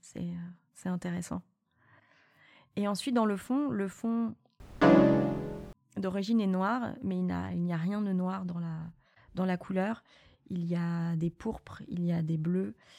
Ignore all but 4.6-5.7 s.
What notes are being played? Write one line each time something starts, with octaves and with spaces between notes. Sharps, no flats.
C#3 E3 F#3 G#3 D4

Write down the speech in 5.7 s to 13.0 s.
d'origine est noir, mais il n'y a, rien de noir dans la, couleur. Il y a des pourpres, il y a des bleus,